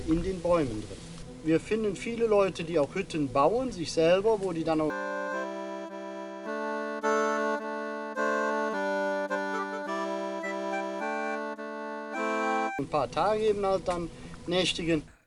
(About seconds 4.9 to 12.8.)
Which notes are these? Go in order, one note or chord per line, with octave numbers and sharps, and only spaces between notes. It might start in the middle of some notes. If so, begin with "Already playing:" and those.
Already playing: G3 D4 C5
G3 E4
G3 E4
A3 D4
A3 D4 A4
A3 D4
A3 D4 C5
G3 D4
G3 D4 C5
A4
G4
A4
G3 E4 D5
G3 E4 E5
G5
A3 D4 G5
A3 D4
A3 C4 E4 G5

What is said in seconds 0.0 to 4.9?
in den Bäumen drin. Wir finden viele Leute, die auch Hütten bauen, sich selber, wo die dann auch